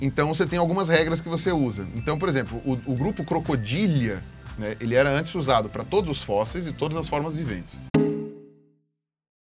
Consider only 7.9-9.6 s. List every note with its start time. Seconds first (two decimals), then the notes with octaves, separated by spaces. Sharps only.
7.94 D#3 A3 C4 D4 G#4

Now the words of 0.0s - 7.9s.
Então você tem algumas regras que você usa. Então, por exemplo, o, o grupo Crocodilha. né, ele era antes usado para todos os fósseis e todas as formas viventes.